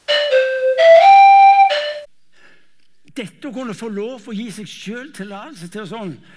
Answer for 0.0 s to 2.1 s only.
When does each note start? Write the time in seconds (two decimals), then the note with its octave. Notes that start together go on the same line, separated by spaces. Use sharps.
0.08 D5
0.30 C5
0.77 E5
0.94 F5
1.00 G5
1.69 D5